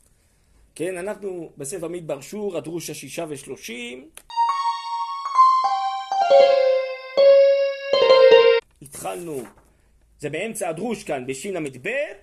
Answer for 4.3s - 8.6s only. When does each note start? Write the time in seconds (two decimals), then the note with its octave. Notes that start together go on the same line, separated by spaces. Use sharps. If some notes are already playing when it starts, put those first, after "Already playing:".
Already playing: A#5
4.49 C#6
5.25 C#6
5.35 C6
5.64 G5
6.12 G5
6.21 F5
6.30 C#5
6.40 C5
7.17 C#5
7.93 C5
8.02 A#4
8.10 C5
8.31 A#4